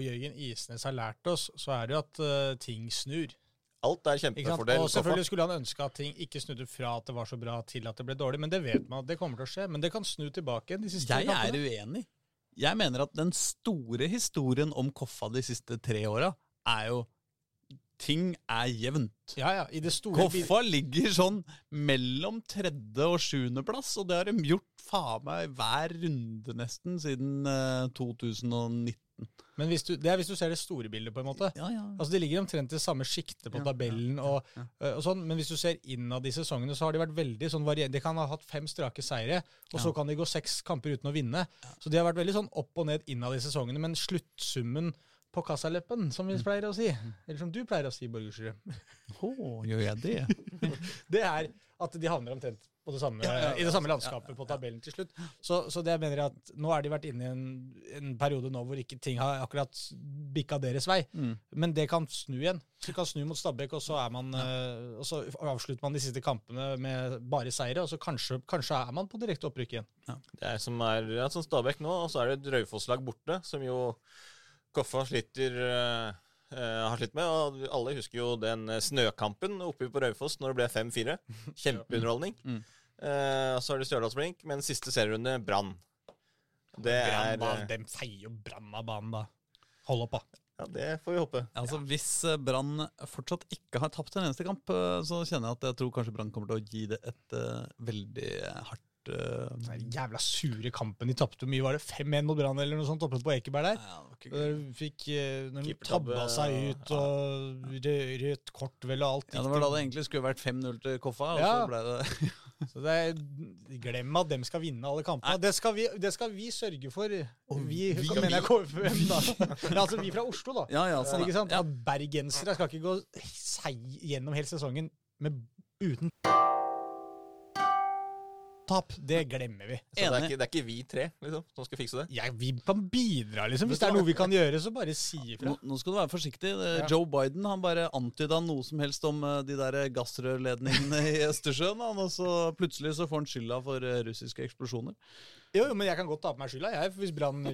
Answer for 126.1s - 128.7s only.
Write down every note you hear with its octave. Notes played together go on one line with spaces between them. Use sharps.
E4 F#4 G4 A#4 C5 D5
G4 F#5